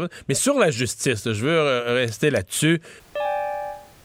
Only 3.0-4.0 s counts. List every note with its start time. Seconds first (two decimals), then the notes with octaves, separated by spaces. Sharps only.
3.15 D5
3.20 G#5
3.25 G5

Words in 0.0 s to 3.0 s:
revenir. Mais sur la justice, je veux rester là-dessus.